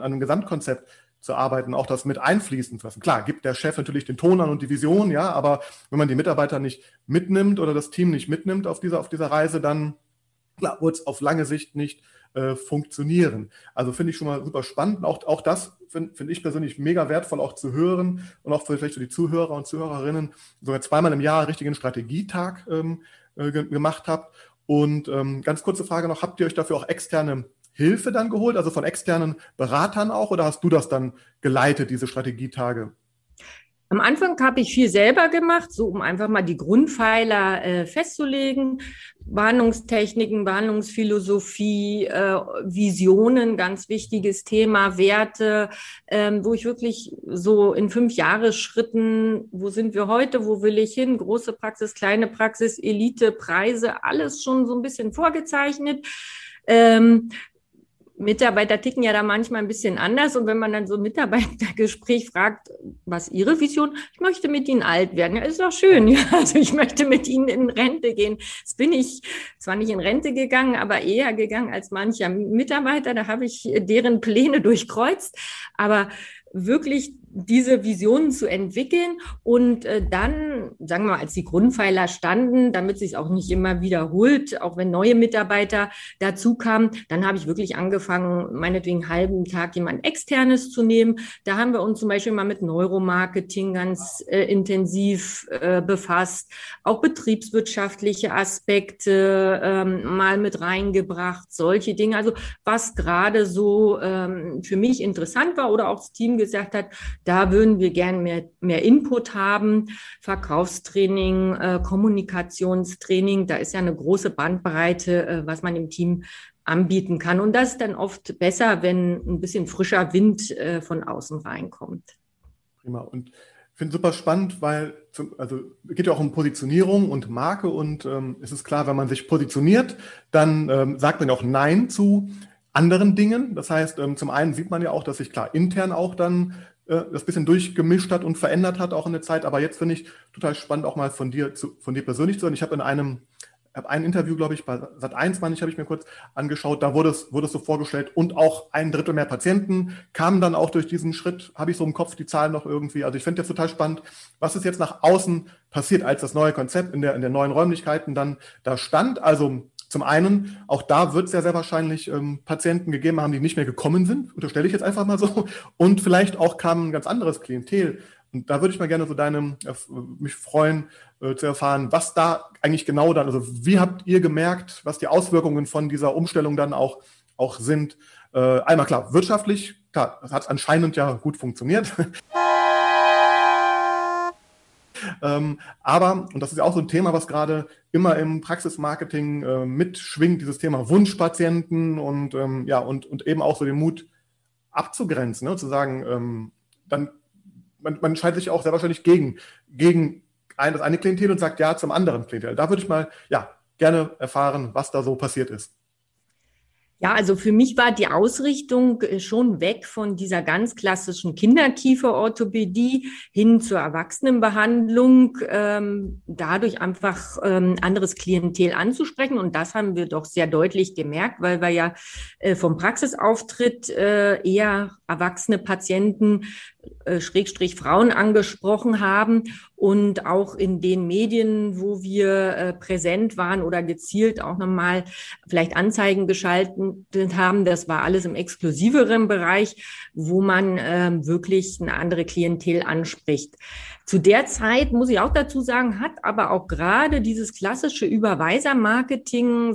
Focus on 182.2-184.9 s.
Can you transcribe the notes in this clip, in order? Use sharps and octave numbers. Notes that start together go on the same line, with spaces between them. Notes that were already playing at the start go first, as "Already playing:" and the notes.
F4 D#5 G5 G#5 B5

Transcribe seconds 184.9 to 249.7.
ähm, aber, und das ist ja auch so ein Thema, was gerade immer im Praxismarketing äh, mitschwingt, dieses Thema Wunschpatienten und ähm, ja, und, und eben auch so den Mut abzugrenzen, ne, zu sagen, ähm, dann man, man entscheidet sich auch sehr wahrscheinlich gegen, gegen ein, das eine Klientel und sagt ja zum anderen Klientel. Da würde ich mal ja gerne erfahren, was da so passiert ist. Ja, also für mich war die Ausrichtung äh, schon weg von dieser ganz klassischen Kinderkieferorthopädie hin zur Erwachsenenbehandlung, ähm, dadurch einfach ähm, anderes Klientel anzusprechen. Und das haben wir doch sehr deutlich gemerkt, weil wir ja äh, vom Praxisauftritt äh, eher erwachsene Patienten Schrägstrich Frauen angesprochen haben und auch in den Medien, wo wir äh, präsent waren oder gezielt auch nochmal vielleicht Anzeigen geschaltet haben, das war alles im exklusiveren Bereich, wo man äh, wirklich eine andere Klientel anspricht. Zu der Zeit, muss ich auch dazu sagen, hat aber auch gerade dieses klassische Überweisermarketing